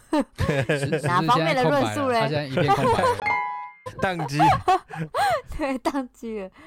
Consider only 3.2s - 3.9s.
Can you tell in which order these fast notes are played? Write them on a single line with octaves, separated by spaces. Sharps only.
G#5 C7 B5